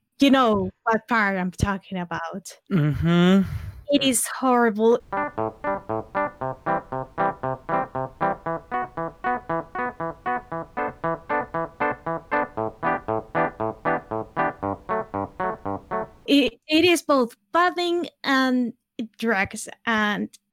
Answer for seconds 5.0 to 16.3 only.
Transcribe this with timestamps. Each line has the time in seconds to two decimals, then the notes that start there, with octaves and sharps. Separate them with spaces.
5.13 G3 D4
5.38 A2
5.64 G3 D4
5.89 A2
6.15 G3 D4
6.41 C3
6.66 E3 G3 C4
6.92 C3
7.18 E3 G3 C4
7.43 C3
7.69 E3 G3 C4
7.95 C3
8.21 E3 G3 C4
8.46 E3
8.72 B3 F#4
8.97 E3
9.24 B3 F#4
9.49 E3
9.75 B3 F#4
10.00 E3
10.26 B3 F#4
10.52 E3
10.77 B3 D4 A4 C5
11.04 E3
11.29 B3 D4 A4 C5
11.54 E3
11.80 B3 D4 A4 C5
12.06 E3
12.32 B3 D4 A4 C5
12.57 A2
12.83 E3 B3 D4 G4
13.08 A2
13.35 E3 B3 D4 G4
13.60 A2
13.85 E3 B3 D4 G4
14.11 A2
14.37 E3 B3 D4 G4
14.63 G2
14.89 F#3 A3
15.14 G2
15.40 F#3 A3
15.66 G2
15.91 F#3 A3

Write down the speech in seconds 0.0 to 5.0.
you know what part I'm talking about. Mm-hmm. It is horrible.